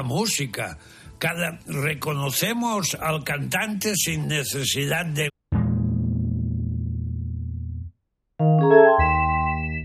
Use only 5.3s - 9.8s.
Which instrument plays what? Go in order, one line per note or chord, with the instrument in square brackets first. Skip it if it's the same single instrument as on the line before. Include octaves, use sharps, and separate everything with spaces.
[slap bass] E2 A#2 G#3 A#3
[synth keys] D#3 [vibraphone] F5
[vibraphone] C#4 G#4 A#5
[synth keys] A4 G#6 [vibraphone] E5 A5
[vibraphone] G5 C6
[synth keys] D#2 B6 E7